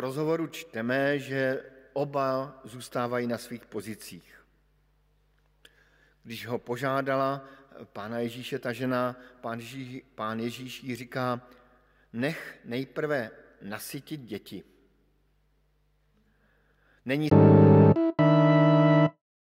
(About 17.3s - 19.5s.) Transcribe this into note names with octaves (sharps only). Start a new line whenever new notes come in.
G#2 D#3 G3 C#4 A4
E4
D#3 D4 E5 B5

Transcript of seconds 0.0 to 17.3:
rozhovoru čteme, že oba zůstávají na svých pozicích. Když ho požádala pána Ježíše ta žena, pán Ježíš, pán Ježíš jí říká, nech nejprve nasytit děti Není